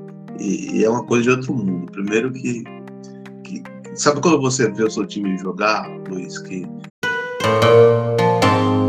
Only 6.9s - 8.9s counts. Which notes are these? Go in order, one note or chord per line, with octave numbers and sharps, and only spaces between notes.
B4
A2 C5
A#2
F3
G#2 C4 A5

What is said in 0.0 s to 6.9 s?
e, e, é uma coisa de outro mundo. Primeiro que Sabe quando você vê o seu time jogar, Luiz, que